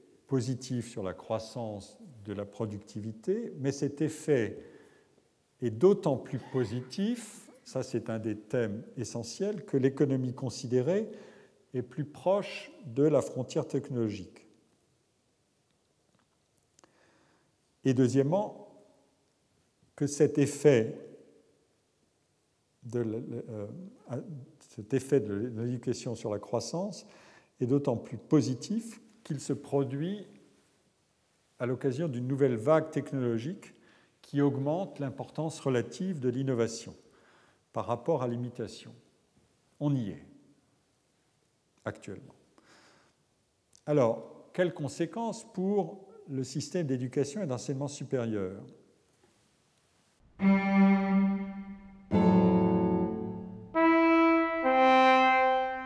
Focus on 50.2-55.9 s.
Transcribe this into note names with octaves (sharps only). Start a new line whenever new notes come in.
G3
F2 A2 F#3 A4
E4
C4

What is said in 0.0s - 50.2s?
positif sur la croissance de la productivité, mais cet effet est d'autant plus positif, ça c'est un des thèmes essentiels, que l'économie considérée est plus proche de la frontière technologique. Et deuxièmement, que cet effet de, euh, cet effet de l'éducation sur la croissance est d'autant plus positif qu'il se produit à l'occasion d'une nouvelle vague technologique qui augmente l'importance relative de l'innovation par rapport à l'imitation. On y est actuellement. Alors, quelles conséquences pour le système d'éducation et d'enseignement supérieur?